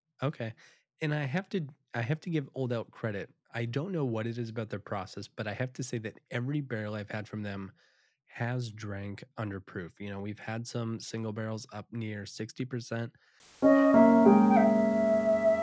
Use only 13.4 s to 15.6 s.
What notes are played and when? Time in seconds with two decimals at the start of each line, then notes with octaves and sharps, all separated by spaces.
13.62 C#4 D#5
13.94 A#3 E5
14.25 G#3 G5
14.49 G5
14.57 E5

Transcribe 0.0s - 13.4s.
Okay. And I have to I have to give Old Elk credit. I don't know what it is about their process, but I have to say that every barrel I've had from them has drank under proof. You know, we've had some single barrels up near 60%.